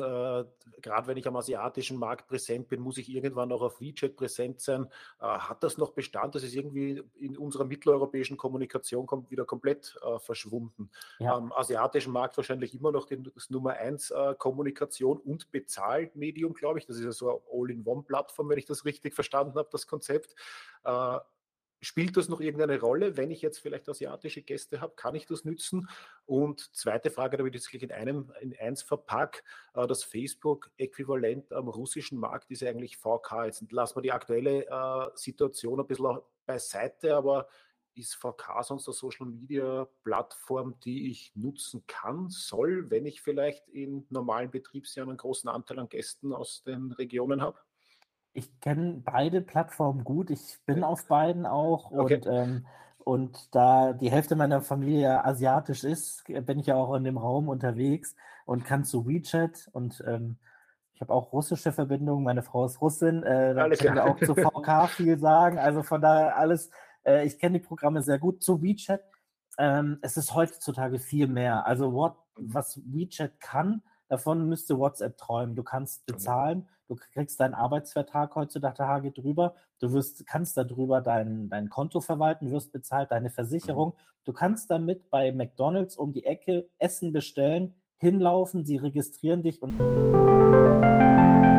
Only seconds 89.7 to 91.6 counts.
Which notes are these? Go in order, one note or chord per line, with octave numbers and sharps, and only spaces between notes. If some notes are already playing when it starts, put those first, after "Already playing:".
Already playing: A3
C3 B4
C3 A4
E3 G4
G4
A3
A4
C3 C5
A3 D5
C3 F5
C4 G5
F3 A5
A3
G5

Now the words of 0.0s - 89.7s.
Äh, Gerade wenn ich am asiatischen Markt präsent bin, muss ich irgendwann auch auf WeChat präsent sein. Äh, hat das noch Bestand? Das ist irgendwie in unserer mitteleuropäischen Kommunikation kommt wieder komplett äh, verschwunden. Ja. Am asiatischen Markt wahrscheinlich immer noch das Nummer eins äh, Kommunikation und Bezahlmedium, glaube ich. Das ist ja so eine All-in-One-Plattform, wenn ich das richtig verstanden habe, das Konzept. Spielt das noch irgendeine Rolle? Wenn ich jetzt vielleicht asiatische Gäste habe, kann ich das nützen? Und zweite Frage, damit ich das gleich in einem in eins verpack, äh, das Facebook-Äquivalent am russischen Markt ist eigentlich VK. Jetzt lassen wir die aktuelle äh, Situation ein bisschen beiseite, aber ist VK sonst eine Social Media Plattform, die ich nutzen kann, soll, wenn ich vielleicht in normalen Betriebsjahren einen großen Anteil an Gästen aus den Regionen habe? Ich kenne beide Plattformen gut. Ich bin auf beiden auch okay. und, ähm, und da die Hälfte meiner Familie asiatisch ist, bin ich ja auch in dem Raum unterwegs und kann zu WeChat und ähm, ich habe auch russische Verbindungen. Meine Frau ist Russin, äh, da können wir auch zu VK viel sagen. Also von daher alles, äh, ich kenne die Programme sehr gut. Zu WeChat, ähm, es ist heutzutage viel mehr. Also what, was WeChat kann, Davon müsste WhatsApp träumen. Du kannst bezahlen, du kriegst deinen Arbeitsvertrag heutzutage drüber, du wirst, kannst darüber dein, dein Konto verwalten, wirst bezahlt, deine Versicherung. Du kannst damit bei McDonalds um die Ecke Essen bestellen, hinlaufen, sie registrieren dich und